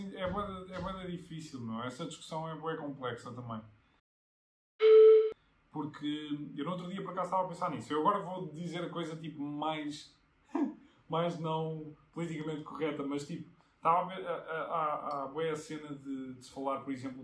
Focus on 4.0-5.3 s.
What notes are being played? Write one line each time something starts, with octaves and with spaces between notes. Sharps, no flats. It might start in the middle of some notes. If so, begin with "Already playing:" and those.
A4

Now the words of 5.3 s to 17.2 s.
Porque eu no outro dia por acaso estava a pensar nisso. Eu agora vou dizer a coisa tipo mais. mais não politicamente correta, mas tipo. Estava a ver a, a, a, a, a cena de, de se falar, por exemplo,